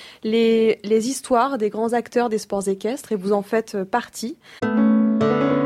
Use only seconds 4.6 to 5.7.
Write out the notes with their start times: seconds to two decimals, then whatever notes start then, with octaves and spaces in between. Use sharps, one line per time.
4.62 A3 B3
4.77 C#4
5.21 D3 A3
5.30 B3
5.41 C#4
5.50 B3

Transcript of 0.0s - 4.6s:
les, les histoires des grands acteurs des sports équestres et vous en faites euh, partie.